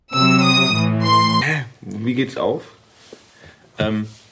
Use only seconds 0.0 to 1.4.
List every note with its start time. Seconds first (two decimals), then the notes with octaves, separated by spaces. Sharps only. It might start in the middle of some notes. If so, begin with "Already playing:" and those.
0.14 C3 F#3 E6
0.43 D#6
0.74 A2 E3
1.03 C6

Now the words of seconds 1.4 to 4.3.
Wie geht's auf? Ähm,